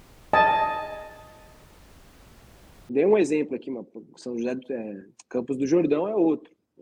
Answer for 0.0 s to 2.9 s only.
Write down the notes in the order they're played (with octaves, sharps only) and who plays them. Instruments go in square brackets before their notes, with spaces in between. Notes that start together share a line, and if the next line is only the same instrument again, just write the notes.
[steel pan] D#5 G#5 A5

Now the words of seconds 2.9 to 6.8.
Dei um exemplo aqui, São José é, Campos do Jordão é outro.